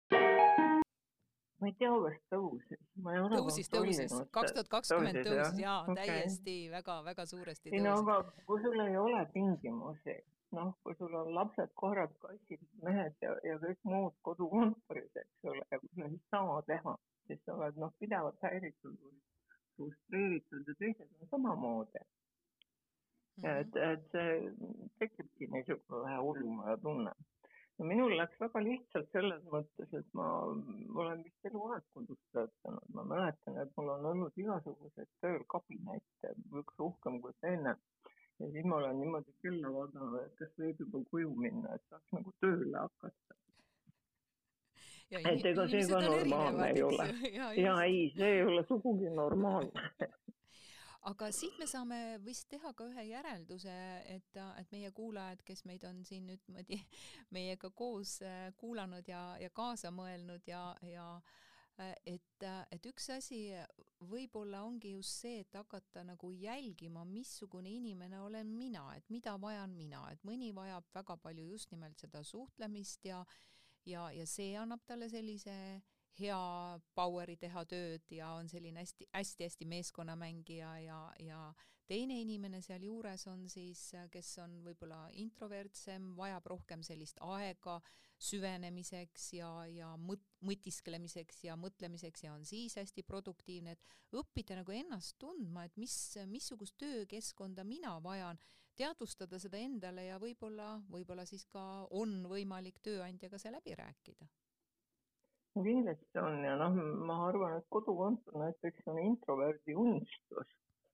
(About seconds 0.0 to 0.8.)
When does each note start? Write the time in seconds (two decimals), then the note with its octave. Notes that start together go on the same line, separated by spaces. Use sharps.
0.12 G4 A#4 E5 F#5
0.39 G#5
0.58 D#4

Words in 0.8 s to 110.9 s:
ma ei tea, kas tõusis. tõusis, tõusis, kaks tuhat kakskümmend tõusis ja okay. täiesti väga-väga suuresti tõusis. no aga kui sul ei ole tingimusi, noh, kui sul on lapsed, koerad, kassid, mehed ja, ja kõik muud kodukontoris, eks ole, ja kui sa ei saa teha, siis sa oled noh, pidevalt häiritud, frustreeritud ja teised on samamoodi mm. -hmm. et, et see tekibki niisugune hullumaja tunne no minul läks väga lihtsalt selles mõttes, et ma olen vist eluaeg kodus töötanud, ma mäletan, et mul on olnud igasuguseid tööl kabinette, üks uhkem kui teine. ja siis ma olen niimoodi kella vaadanud, et kas võib juba koju minna, et saaks nagu tööle hakata. et ega see ka normaalne ei ole. ja ei, see ei ole sugugi normaalne aga siit me saame vist teha ka ühe järelduse, et, et meie kuulajad, kes meid on siin nüüd niimoodi meiega koos äh, kuulanud ja, ja kaasa mõelnud ja, ja äh, et, et üks asi võib-olla ongi just see, et hakata nagu jälgima, missugune inimene olen mina, et mida vajan mina, et mõni vajab väga palju just nimelt seda suhtlemist ja ja, ja see annab talle sellise hea power'i teha tööd ja on selline hästi-hästi-hästi meeskonnamängija ja, ja teine inimene sealjuures on siis, kes on võib-olla introvertsem, vajab rohkem sellist aega süvenemiseks ja, ja mõt-, mõtisklemiseks ja mõtlemiseks ja on siis hästi produktiivne, et õppida nagu ennast tundma, et mis, missugust töökeskkonda mina vajan, teadvustada seda endale ja võib-olla, võib-olla siis ka on võimalik tööandjaga see läbi rääkida no kindlasti on ja noh, ma arvan, et kodukontor näiteks on introverdi unistus.